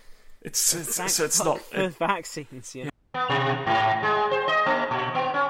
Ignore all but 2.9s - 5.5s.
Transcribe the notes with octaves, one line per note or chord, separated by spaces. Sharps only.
B3
B2
G#2
G#3
C5
D#5
A#3
A#2
B3
C#4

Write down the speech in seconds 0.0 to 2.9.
It's, it's thank so it's not. for vaccines, you know.